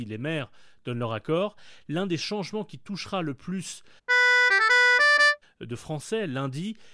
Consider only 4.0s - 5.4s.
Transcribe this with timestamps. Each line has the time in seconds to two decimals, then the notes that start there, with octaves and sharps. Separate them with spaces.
4.09 B4
4.50 G4
4.59 A4
4.70 B4
4.99 D5
5.19 D5